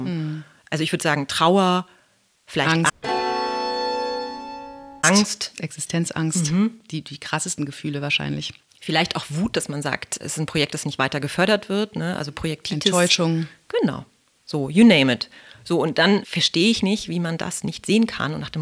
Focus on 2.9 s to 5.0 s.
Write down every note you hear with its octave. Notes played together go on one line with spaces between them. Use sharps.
A3 B3 C#4 F#4 A5